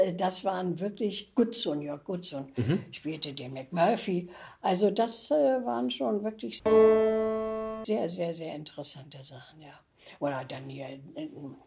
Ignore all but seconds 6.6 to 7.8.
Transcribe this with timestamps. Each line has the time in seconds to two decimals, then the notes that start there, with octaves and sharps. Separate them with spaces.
6.66 A3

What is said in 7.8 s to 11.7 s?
sehr, sehr, sehr interessante Sachen, ja. Oder dann hier äh,